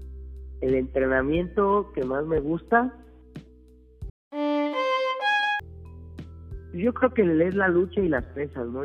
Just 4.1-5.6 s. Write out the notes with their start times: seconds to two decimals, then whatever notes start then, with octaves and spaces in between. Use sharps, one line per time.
4.34 D4
4.75 C5
5.22 G#5